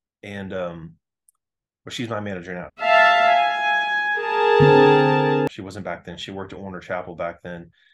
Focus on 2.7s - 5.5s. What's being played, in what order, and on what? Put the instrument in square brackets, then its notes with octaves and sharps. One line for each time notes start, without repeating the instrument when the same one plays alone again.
[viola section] E5 F5 A5
G#5
G#4 A#4 A5
[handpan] D3 C4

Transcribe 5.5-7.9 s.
She wasn't back then. She worked at Warner Chappell back then